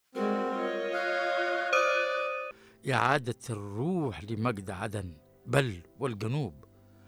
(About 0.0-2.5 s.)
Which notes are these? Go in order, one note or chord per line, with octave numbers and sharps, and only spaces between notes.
G3 G#3 C4 F#4 A#4
F4 C#5 D#5
F5 F#6
C5 D5 D#6 D#7